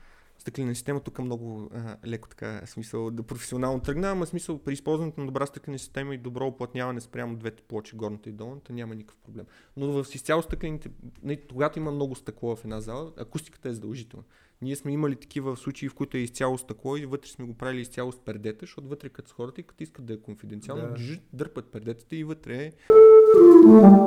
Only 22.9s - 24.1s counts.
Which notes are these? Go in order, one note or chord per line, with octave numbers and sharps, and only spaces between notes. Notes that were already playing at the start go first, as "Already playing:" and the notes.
Already playing: A4
A4
G4
F4
E4
A3
G3